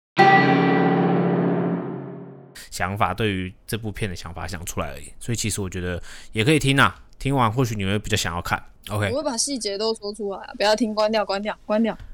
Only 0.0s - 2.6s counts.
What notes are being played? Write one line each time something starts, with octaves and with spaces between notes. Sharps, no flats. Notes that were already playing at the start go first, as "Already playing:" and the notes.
F2 C#3 G4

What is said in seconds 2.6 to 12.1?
想法对于这部片的想法想出来而已。所以其实我觉得也可以听啊，听完或许你会比较想要看。OK，我会把细节都说出来，不要听，关掉，关掉，关掉。